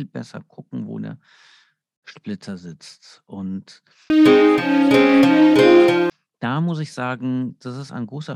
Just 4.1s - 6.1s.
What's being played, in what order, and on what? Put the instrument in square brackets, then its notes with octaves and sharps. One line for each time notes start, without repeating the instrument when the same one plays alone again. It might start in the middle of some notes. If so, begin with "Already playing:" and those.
Already playing: [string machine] D#4
[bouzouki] G#3 C4
[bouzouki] F3 [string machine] C#4
[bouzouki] G#3 C4 [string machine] C#4
[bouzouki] F3 [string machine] D#4
[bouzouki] G#3 C4 [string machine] F4
[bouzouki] F3